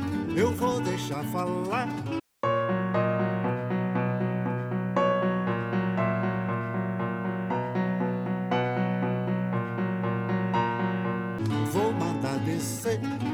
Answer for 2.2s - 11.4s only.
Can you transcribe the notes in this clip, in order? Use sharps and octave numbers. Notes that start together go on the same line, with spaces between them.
A#2 C#5
F#3
A#2 D#5
F#3
B2
F#3
B2
F#3
B2
F#3
B2 C#5
F#3
A#2
F#3
A#2 E5
F#3
A#2
F#3
A#2
F#3
B2 A#5
F#3
B2
F#3
B2 F#5
F#3
B2
F#3
A#2
F#3
A#2
F#3
A#2 A#5
F#3
A#2